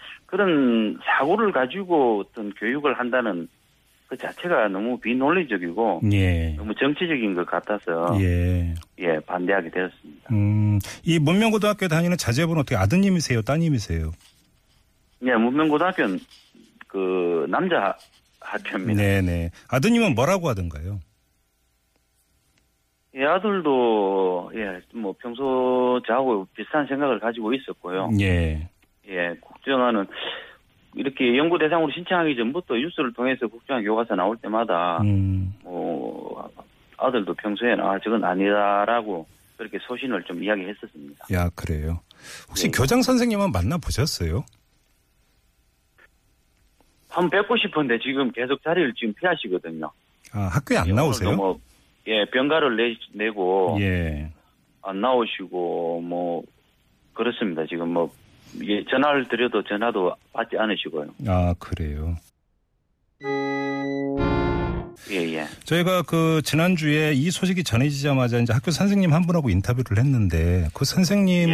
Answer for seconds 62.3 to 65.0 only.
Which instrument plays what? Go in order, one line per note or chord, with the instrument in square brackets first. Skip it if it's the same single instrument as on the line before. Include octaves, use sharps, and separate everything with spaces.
[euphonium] C#3 [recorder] G#4 [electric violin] B6
[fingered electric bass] D1 A#1 [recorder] D4 [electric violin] F4